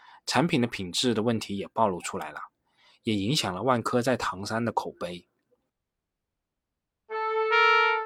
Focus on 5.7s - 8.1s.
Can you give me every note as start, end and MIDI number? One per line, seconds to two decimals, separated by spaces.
7.11 8.01 69
7.52 7.97 70